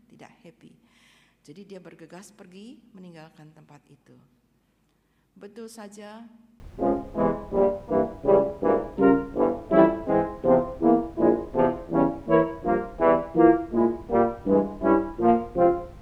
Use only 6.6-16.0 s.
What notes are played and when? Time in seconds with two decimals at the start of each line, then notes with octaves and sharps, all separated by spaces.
6.79 C#2 C3 F3 G#3
7.16 E2 C3 E3 G#3
7.52 A#1 A#2 G3
7.88 G2 E3 A#3
8.25 C#2 C#3 E3 G3
8.61 G#1 G2 E3 A#3
8.98 C#3 G3 C#4 F4 A#4
9.35 G1 G2 E3
9.71 F2 E3 G3 C#4 E4
10.08 G#2 E3 G#3 C4
10.43 E2 C3 F3 C4
10.80 E2 E3 A#3
11.17 A#1 A#2 G#3 E4
11.54 E2 C3 F3
11.90 E2 C#3 G3 C#4
12.26 E3 A#3 E4 A#4 C#5
12.63 G2 F3 A#3 F4
13.00 E2 E3 G3
13.35 E3 A#3 F4
13.72 A#2 G#3 E4
14.09 A#2 G3 A#3
14.46 G2 E3 G#3
14.82 G2 G3 C#4 E4
15.18 A#2 F3 A#3
15.55 C#2 C3 F3 C4 F4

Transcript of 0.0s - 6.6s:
tidak happy. Jadi dia bergegas pergi meninggalkan tempat itu. Betul saja